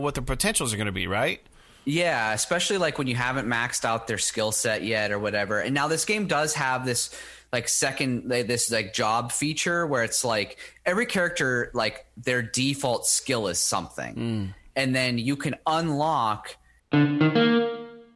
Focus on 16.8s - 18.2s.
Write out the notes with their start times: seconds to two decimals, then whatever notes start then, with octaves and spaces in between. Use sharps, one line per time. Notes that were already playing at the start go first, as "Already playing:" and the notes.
16.93 D3
17.21 D#3
17.35 A#3